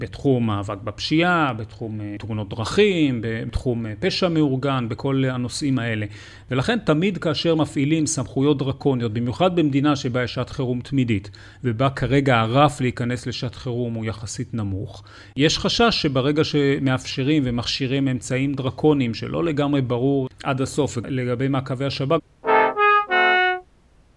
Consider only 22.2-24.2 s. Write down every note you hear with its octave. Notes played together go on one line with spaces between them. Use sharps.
C3 D#3 A3 C4 A4
G#4
A3 C4 F#4